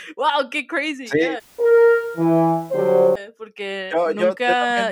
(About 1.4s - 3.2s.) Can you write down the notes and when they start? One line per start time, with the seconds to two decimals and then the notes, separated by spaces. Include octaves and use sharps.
1.60 A#4
2.17 E3
2.72 D3 F#3 G3 C5